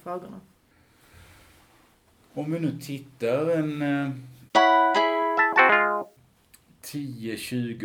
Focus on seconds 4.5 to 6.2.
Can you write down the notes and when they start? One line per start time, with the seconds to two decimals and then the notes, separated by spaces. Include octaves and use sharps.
4.55 E4 C#5 F#5 B5
4.95 E4 G#4 B5
5.37 E5 A5
5.56 C4 F#4 A5
5.69 G#3 F4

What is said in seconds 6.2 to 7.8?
10-20